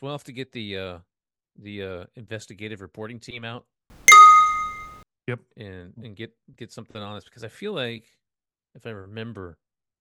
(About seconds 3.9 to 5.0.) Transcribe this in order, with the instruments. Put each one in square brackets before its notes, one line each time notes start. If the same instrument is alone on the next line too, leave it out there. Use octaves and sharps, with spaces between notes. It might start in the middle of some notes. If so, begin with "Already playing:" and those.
[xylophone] D#6 C7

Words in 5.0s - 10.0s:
Yep. And and get get something on this because I feel like if I remember,